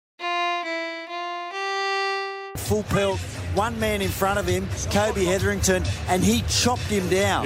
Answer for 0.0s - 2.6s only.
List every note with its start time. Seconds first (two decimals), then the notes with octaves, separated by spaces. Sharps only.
0.20 F4
0.65 E4
1.09 F4
1.52 G4